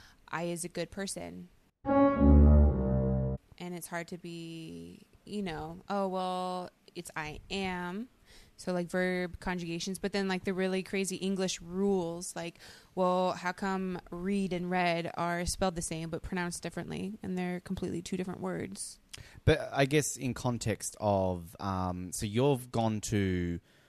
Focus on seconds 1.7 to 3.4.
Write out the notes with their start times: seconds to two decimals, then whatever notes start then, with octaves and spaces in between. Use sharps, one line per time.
1.87 C#4
2.21 D2
2.70 C2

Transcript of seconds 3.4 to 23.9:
and it's hard to be, you know, oh well, it's I am. So like verb conjugations, but then like the really crazy English rules, like, well, how come read and read are spelled the same but pronounced differently, and they're completely two different words? But I guess in context of, um, so you've gone to